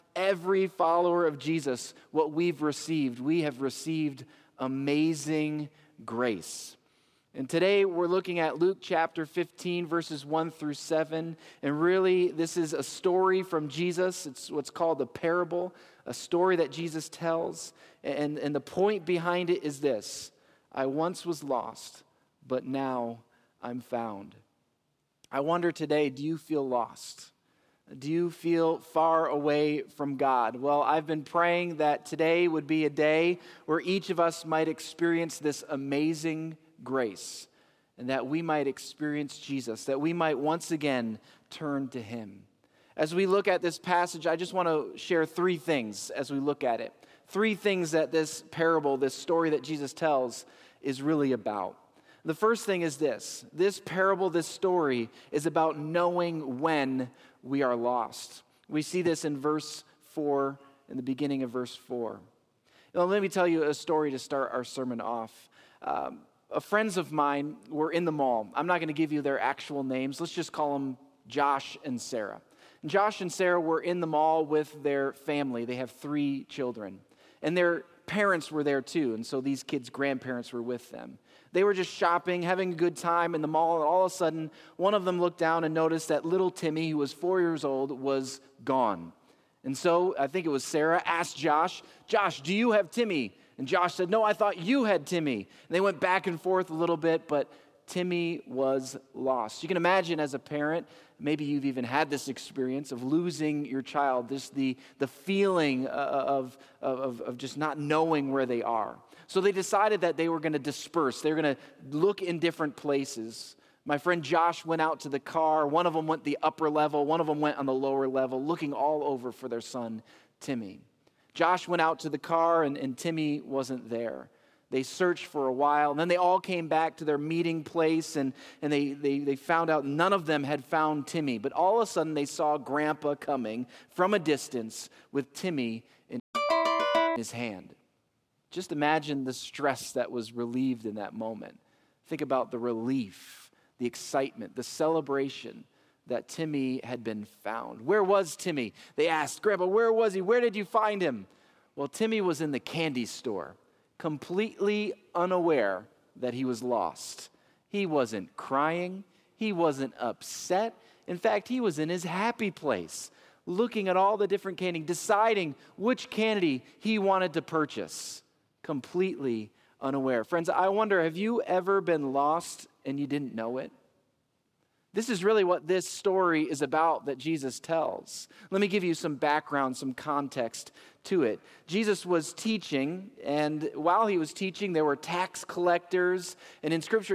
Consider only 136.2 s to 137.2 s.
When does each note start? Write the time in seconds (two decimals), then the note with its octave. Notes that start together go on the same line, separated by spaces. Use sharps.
136.35 D5 D6
136.50 E4 C6
136.65 D5 C6
136.80 B4
136.95 E4